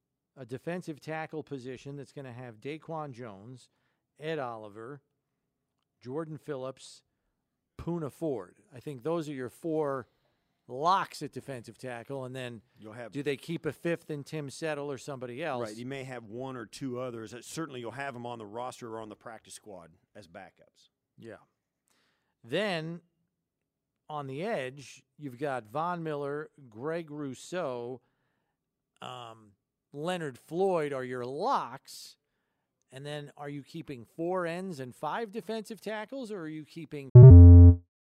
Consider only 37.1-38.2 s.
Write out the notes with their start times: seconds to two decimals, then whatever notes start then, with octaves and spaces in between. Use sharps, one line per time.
37.15 B2
37.23 C3
37.30 F2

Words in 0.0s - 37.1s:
a defensive tackle position that's going to have DaQuan Jones, Ed Oliver, Jordan Phillips, Poona Ford. I think those are your four locks at defensive tackle, and then You'll have- do they keep a fifth in Tim Settle or somebody else? Right. You may have one or two others. Uh, Certainly, you'll have them on the roster or on the practice squad as backups. Yeah. Then on the edge, you've got Von Miller, Greg Rousseau, um, Leonard Floyd are your locks. And then are you keeping four ends and five defensive tackles, or are you keeping